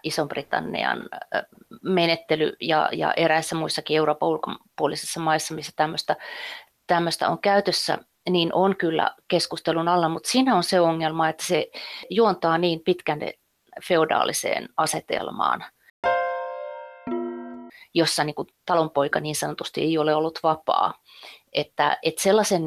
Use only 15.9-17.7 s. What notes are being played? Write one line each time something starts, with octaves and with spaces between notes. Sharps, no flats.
C5 D5 F5 A#5
B3 F4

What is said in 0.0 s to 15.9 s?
Iso-Britannian menettely ja, ja eräissä muissakin Euroopan ulkopuolisissa maissa, missä tämmöistä, tämmöistä on käytössä, niin on kyllä keskustelun alla, mutta siinä on se ongelma, että se juontaa niin pitkän feodaaliseen asetelmaan,